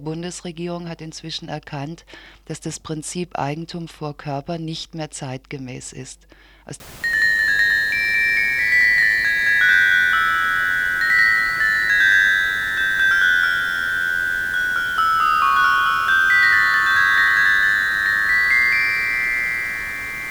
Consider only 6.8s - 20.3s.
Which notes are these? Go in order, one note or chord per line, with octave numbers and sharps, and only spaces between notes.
A#6
A6
A#6
A6
G#6
A#6
A6
D7
D7
C#7
B6
B6
A#6
A#6
A6
G#6
G#6
F#6
G6
F#6
E6
A#6
B6
A#6
A6
G#6
G6
G#6
G6
G6
F6
F#6
F6
F#6
F6
E6
D#6
C#6
F#6
F6
E6
G6
B6
A#6
A6
A6
G6
G#6
A#6
A6
G#6
A6
A6
A#6
B6
C7
D7